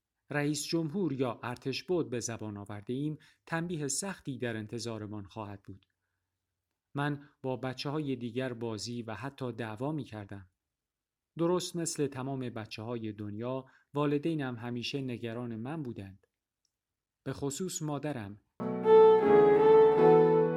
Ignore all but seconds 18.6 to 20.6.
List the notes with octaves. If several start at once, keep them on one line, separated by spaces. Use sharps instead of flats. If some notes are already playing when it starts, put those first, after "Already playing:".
Already playing: B2 F#3 A3
A4
E2 D3 A3 C#4 G#4
A4
E3 B3 F#4 A4 B4